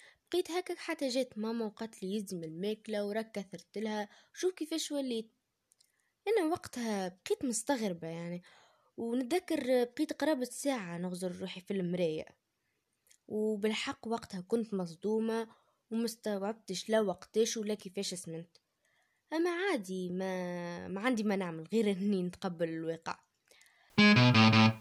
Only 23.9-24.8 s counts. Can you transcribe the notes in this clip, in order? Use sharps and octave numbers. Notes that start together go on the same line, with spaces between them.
G#3
B2
A2
A2